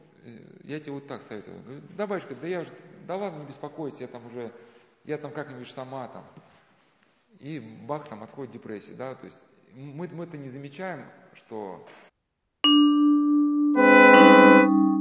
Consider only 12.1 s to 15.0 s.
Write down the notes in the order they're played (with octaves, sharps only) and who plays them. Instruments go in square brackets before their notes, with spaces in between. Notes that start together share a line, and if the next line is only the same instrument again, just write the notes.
[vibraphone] D4
[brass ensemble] G#3 C4 B4
[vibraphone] G3 C#4 D#4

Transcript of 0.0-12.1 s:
Э, я тебе вот так советую. Да, батюшка, да я уже, да ладно, не беспокойся, я там уже, я там как-нибудь сама там. И бах, там отходит депрессия, да, то есть мы, мы это не замечаем, что